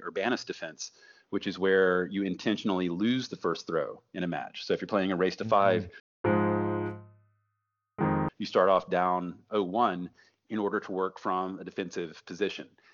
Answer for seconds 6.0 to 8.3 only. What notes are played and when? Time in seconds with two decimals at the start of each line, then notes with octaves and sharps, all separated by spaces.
6.24 G#2 F3 G#3
7.98 F2 D#3 G#3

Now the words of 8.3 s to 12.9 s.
you start off down 0-1 in order to work from a defensive position.